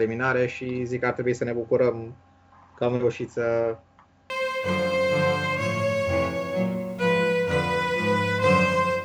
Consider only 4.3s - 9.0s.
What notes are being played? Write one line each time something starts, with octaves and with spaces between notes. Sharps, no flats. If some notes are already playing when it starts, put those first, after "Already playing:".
Already playing: C5
F#2 D3 F3 C5
G2 D3 F3
A2 F3 C#5
F2 C3 E3
A#2 F#3
G#2 F3 B4
F2 D3 F3 B4
G#2 F3
F#2 D3 F3 C5